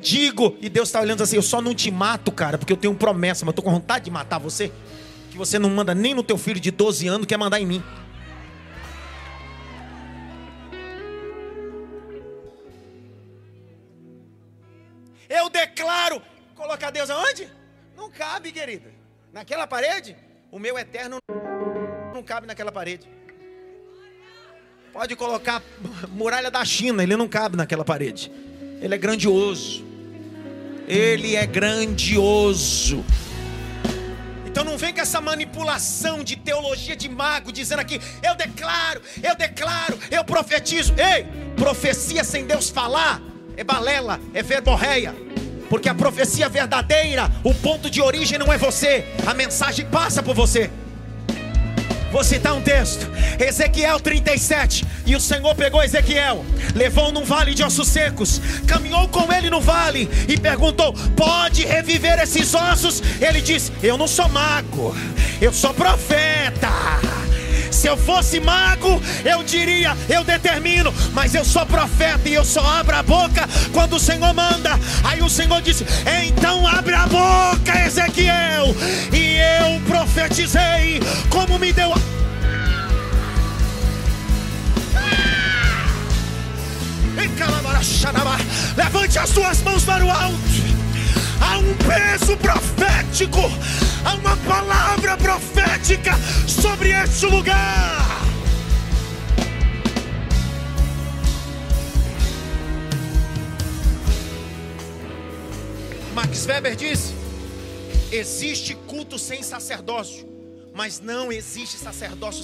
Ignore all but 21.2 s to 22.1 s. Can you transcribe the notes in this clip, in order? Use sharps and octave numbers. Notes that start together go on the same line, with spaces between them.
G#3
G4
G#3
G#3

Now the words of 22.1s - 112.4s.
não cabe naquela parede. Pode colocar muralha da China, ele não cabe naquela parede. Ele é grandioso. Ele é grandioso. Então não vem com essa manipulação de teologia de mago, dizendo aqui, eu declaro, eu declaro, eu profetizo. Ei, profecia sem Deus falar é balela, é verborreia. Porque a profecia verdadeira, o ponto de origem não é você, a mensagem passa por você. Vou citar um texto, Ezequiel 37. E o Senhor pegou Ezequiel, levou num vale de ossos secos, caminhou com ele no vale e perguntou: Pode reviver esses ossos? Ele disse: Eu não sou mago, eu sou profeta. Se eu fosse mago, eu diria, eu determino, mas eu sou profeta e eu só abro a boca quando o Senhor manda. Aí o Senhor disse: Então abre a boca, Ezequiel. E eu profetizei, como me deu a. Levante as suas mãos para o alto há um peso profético, há uma palavra profética sobre este lugar. Max Weber diz: existe culto sem sacerdócio, mas não existe sacerdócio